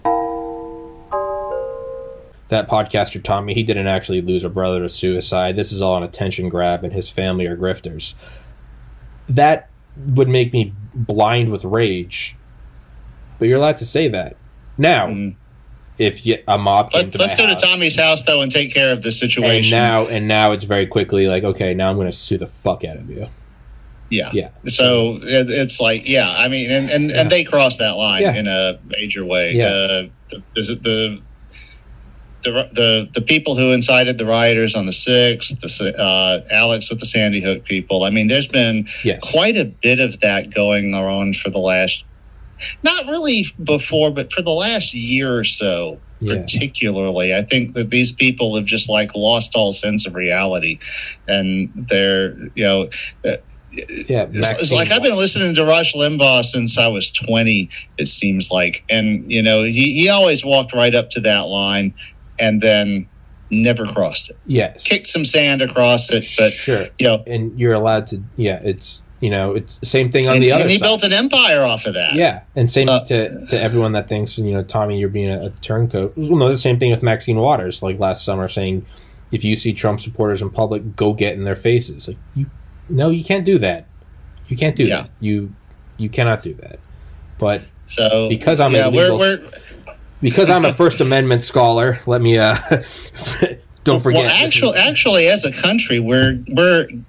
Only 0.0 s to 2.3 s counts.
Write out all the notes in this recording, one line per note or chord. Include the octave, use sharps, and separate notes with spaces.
E4 A#4 F5 G5 A5 B5
G4 D5 G#5 C6 D#6
A#4 C5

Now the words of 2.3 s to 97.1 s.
that podcaster Tommy he didn't actually lose a brother to suicide. This is all an attention grab, and his family are grifters. That would make me blind with rage. But you're allowed to say that now. Mhm. If you, a mob Let, my go house, to Tommy's house though and take care of the and situation. now and now it's very quickly like okay now I'm going to sue the fuck out of you. yeah. Yeah. So it, it's like, yeah, I mean, and, and, Yeah. and they cross that line Yeah. in a major way. Yeah. Uh, the, the, the, the, the people who incited the rioters on the 6th, the, uh, Alex with the Sandy Hook people. I mean, there's been Yes. quite a bit of that going on for the last, not really before, but for the last year or so Yeah. particularly. I think that these people have just like lost all sense of reality, and they're you know. uh, Yeah. It's, it's like I've been listening to Rush Limbaugh since I was 20, it seems like. And, you know, he, he always walked right up to that line and then never crossed it. Yes. Kicked some sand across it, but, sure. you know, And you're allowed to. Yeah. It's you know it's the same thing on and, the other side. and he side. built an empire off of that. Yeah, and same Uh, to, to everyone that thinks you know Tommy, you're being a, a turncoat. Well, no, the same thing with Maxine Waters, like last summer, saying if you see Trump supporters in public, go get in their faces. Like you, no, you can't do that. You can't do Yeah. that. You you cannot do that. But So, Because I'm a yeah, we're, we're, because I'm a First Amendment scholar, let me uh don't forget. Well, this is- actually, actually, as a country, we're we're